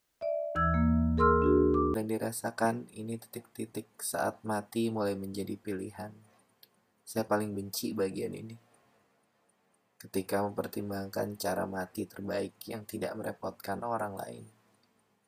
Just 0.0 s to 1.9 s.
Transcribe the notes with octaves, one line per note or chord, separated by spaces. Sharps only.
D5 E5
D#2 E3 E6 G#6
A#3
G#4 A#4 C6 E6 F6
D4 F#4 G#4
D6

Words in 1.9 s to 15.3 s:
dan dirasakan, ini titik-titik saat mati mulai menjadi pilihan. Saya paling benci bagian ini. Ketika mempertimbangkan cara mati terbaik yang tidak merepotkan orang lain.